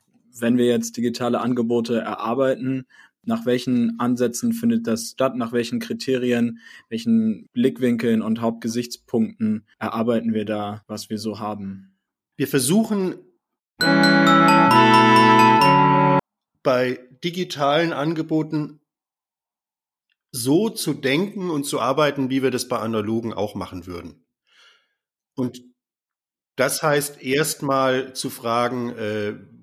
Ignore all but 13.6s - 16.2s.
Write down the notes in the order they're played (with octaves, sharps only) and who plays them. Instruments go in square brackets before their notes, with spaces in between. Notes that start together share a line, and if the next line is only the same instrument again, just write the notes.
[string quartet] E3 G3 C#4 [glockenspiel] F#6
[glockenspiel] F#6
E6
A5
[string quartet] B2 A3 E4 A4 [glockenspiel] B5
[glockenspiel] B5
B5
A5
[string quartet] D3 F#3 C#4 [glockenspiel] B5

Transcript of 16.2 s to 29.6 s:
bei digitalen Angeboten so zu denken und zu arbeiten, wie wir das bei analogen auch machen würden. Und das heißt erstmal zu fragen, äh,